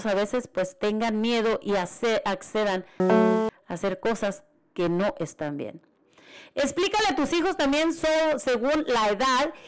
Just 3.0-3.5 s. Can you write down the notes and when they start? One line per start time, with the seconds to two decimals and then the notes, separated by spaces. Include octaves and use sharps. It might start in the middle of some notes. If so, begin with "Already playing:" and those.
Already playing: F#3
3.10 A3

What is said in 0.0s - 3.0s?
a veces pues tengan miedo y accedan